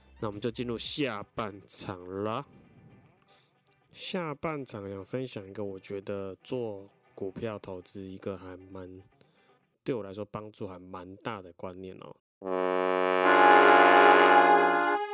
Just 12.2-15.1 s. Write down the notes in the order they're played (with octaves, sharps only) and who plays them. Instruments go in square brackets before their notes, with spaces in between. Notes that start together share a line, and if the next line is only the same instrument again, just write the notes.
[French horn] F#2
[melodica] D4 F4 F5 [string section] G#4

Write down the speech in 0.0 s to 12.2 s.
那我们就进入下半场了。下半场想分享一个，我觉得做股票投资一个还蛮对我来说帮助还蛮大的观念哦。